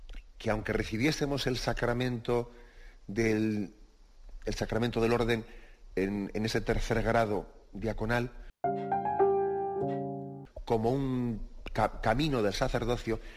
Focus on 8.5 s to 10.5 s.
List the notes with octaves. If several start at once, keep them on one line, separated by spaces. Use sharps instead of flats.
C#3 G3 F5
G5
G#5
G4 G5
G3
C#3